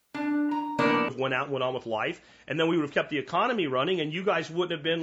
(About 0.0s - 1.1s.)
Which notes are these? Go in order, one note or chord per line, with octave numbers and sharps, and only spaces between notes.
D4
A#5
A2 F3 A#3 B3 D4 A#4